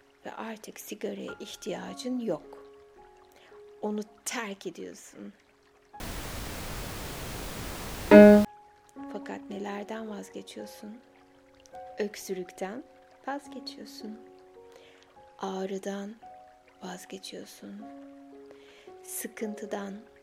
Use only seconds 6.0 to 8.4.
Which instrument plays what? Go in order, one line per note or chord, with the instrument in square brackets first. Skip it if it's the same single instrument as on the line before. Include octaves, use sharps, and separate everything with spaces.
[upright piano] G#3